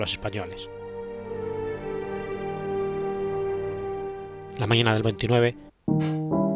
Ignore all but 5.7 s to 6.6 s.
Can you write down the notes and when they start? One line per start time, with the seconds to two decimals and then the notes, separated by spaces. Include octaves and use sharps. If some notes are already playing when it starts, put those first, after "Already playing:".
5.88 D#3
6.31 G3 C#4 E4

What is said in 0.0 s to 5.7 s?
los españoles. La mañana del 29,